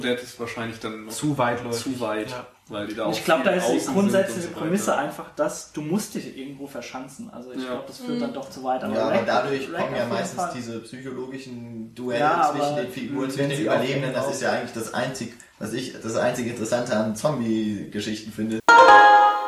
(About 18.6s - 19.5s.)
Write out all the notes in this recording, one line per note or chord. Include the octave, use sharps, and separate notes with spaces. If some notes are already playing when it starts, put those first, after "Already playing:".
A#4
C5
G#4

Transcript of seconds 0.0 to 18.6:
Dead ist wahrscheinlich dann Zu weitläufig. zu weit, Ja. weil die da auch Ich glaube, da ist die grundsätzliche und so Prämisse einfach das, du musst dich irgendwo verschanzen. Also ich Ja. glaube, das führt dann doch zu weit. ja, aber dadurch Rack kommen ja meistens Fall. diese psychologischen Duelle Ja, aber zwischen den Figuren, zwischen den Überlebenden. Das genau- ist ja eigentlich das einzig, was ich das einzige Interessante an Zombie-Geschichten finde,